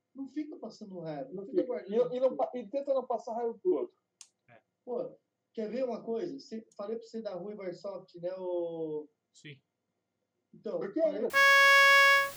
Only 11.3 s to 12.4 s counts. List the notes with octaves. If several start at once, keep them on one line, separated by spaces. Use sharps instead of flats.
C#5